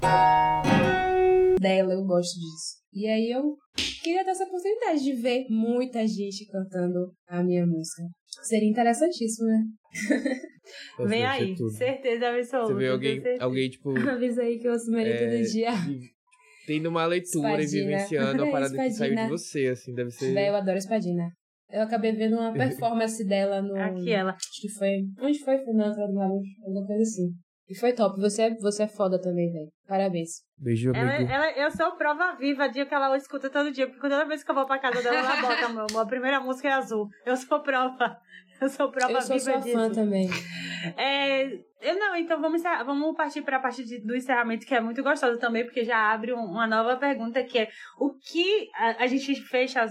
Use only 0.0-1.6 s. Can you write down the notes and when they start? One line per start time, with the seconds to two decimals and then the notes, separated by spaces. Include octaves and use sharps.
0.02 D#3 C#5 F#5 A#5
0.64 G#2 D#3 F#3 C#4
0.83 F#4